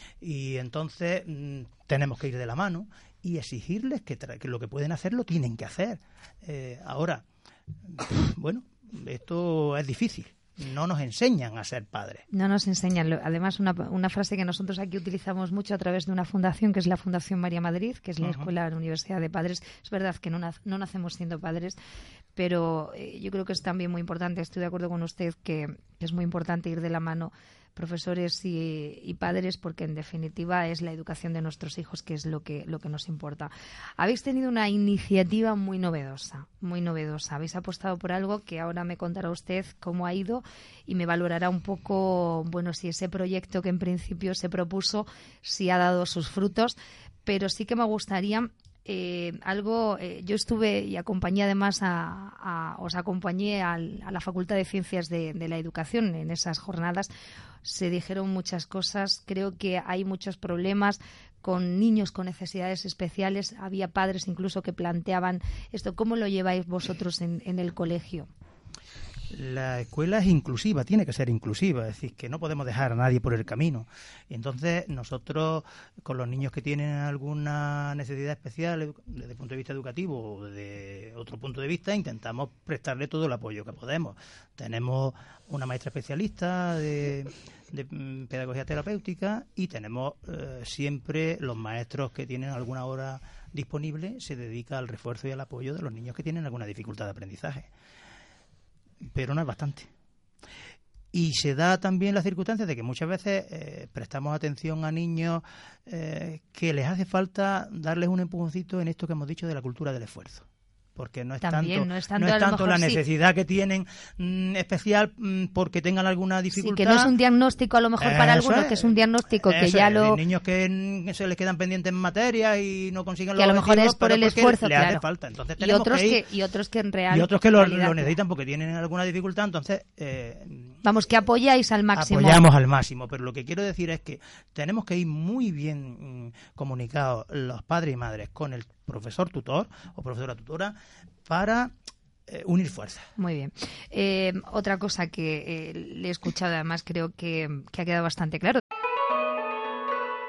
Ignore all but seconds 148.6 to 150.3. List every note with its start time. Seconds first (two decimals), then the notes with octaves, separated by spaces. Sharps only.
148.71 A4
148.83 B4
148.96 C#5
149.10 B3 D#5
149.37 A4
149.51 C#5
149.64 B3
149.88 C#5
149.91 A4 B4